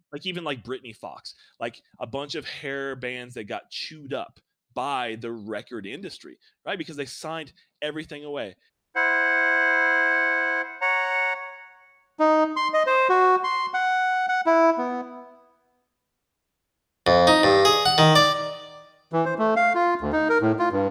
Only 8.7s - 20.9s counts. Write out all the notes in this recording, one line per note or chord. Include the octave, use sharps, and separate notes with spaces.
E4 C5 F#5
C#5 F#5 A#5
D#4
C6
D#5
C5
F#4
C6
F#5
F#5
E4
B3
F2
D#4
G2
G#4
F#5
D#3
D5
E3
C5
A3
F5
F4
D2
D#4
A#4
A2
F4
G2